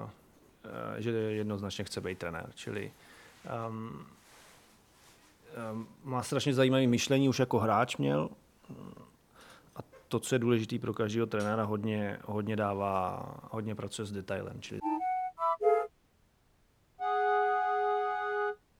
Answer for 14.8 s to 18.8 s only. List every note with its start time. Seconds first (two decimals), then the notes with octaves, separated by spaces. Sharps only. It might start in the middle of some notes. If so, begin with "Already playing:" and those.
14.81 D#4 E4 G5 A5
14.99 F#5
15.38 E5 B5 D6 E6
15.61 G#4 A4 B4 F5
17.00 G#4 F#5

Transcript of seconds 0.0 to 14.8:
eh, že jednoznačně chce být trenér, čili um, má strašně zajímavé myšlení, už jako hráč měl, to, co je důležité pro každého trenéra, hodně, hodně dává, hodně pracuje s detailem, čili